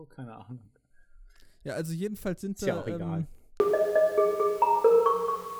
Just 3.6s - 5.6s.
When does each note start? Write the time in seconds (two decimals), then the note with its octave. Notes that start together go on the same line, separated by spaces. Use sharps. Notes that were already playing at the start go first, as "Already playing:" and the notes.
Already playing: G#4
3.73 D#5
3.95 D#5
4.18 G#4
4.40 G#4
4.62 A#5
4.84 A#4
5.06 C#6
5.28 C#6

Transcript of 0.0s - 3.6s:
Keine Ahnung. Ja, also jedenfalls sind ist da. Ja auch ähm, egal.